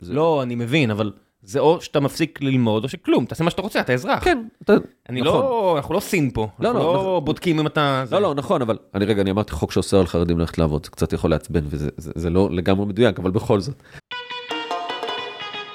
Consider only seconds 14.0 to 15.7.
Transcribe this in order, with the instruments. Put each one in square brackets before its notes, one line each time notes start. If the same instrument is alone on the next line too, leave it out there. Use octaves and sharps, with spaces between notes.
[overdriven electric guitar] B4
B4
[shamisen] D#3 [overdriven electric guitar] A#4
[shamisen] F3
[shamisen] F#3 [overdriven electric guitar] B4
[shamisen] A#3
[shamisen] G#3 [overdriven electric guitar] B4
[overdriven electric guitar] B4
G#4
G#4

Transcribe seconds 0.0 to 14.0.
זה... לא, אני מבין, אבל זה או שאתה מפסיק ללמוד או שכלום, תעשה מה שאתה רוצה, אתה אזרח. כן, אתה... אני נכון. לא, אנחנו לא סין פה, לא, אנחנו לא, לא נכון. בודקים אם אתה... זה- לא, לא, נכון, אבל אני רגע, אני אמרתי חוק שאוסר על חרדים ללכת לעבוד, זה קצת יכול לעצבן, וזה זה, זה לא לגמרי מדויק, אבל בכל זאת.